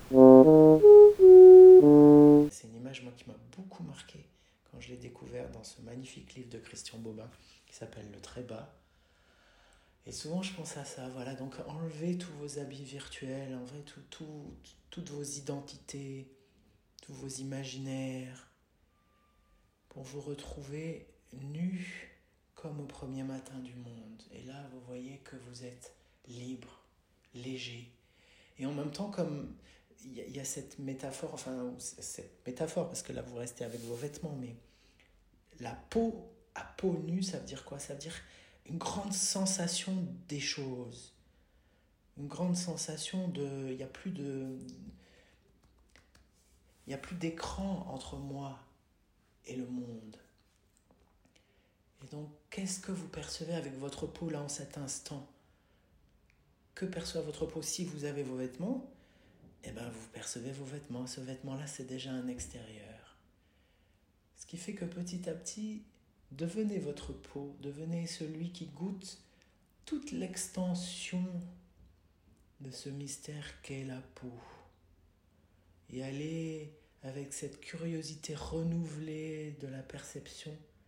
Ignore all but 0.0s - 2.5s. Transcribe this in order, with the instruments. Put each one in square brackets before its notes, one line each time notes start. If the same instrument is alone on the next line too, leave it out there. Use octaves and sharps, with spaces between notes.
[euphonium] C3
D#3
G#4
F#4
D3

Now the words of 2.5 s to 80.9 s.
C'est une image moi qui m'a beaucoup marqué quand je l'ai découvert dans ce magnifique livre de Christian Bobin qui s'appelle Le Très Bas. Et souvent je pense à ça, voilà, donc enlevez tous vos habits virtuels, enlevez tout, tout, toutes vos identités, tous vos imaginaires, pour vous retrouver nus comme au premier matin du monde. Et là, vous voyez que vous êtes libre, léger. Et en même temps, comme il y, a cette métaphore, enfin, cette métaphore, parce que là vous restez avec vos vêtements, mais la peau à peau nue, ça veut dire quoi? Ça veut dire une grande sensation des choses. Une grande sensation de. Il n'y a plus de. Il n'y a plus d'écran entre moi et le monde. Et donc, qu'est-ce que vous percevez avec votre peau là en cet instant? Que perçoit votre peau si vous avez vos vêtements? Eh ben, vous percevez vos vêtements. Ce vêtement-là, c'est déjà un extérieur. Ce qui fait que petit à petit, devenez votre peau, devenez celui qui goûte toute l'extension de ce mystère qu'est la peau. Et allez, avec cette curiosité renouvelée de la perception,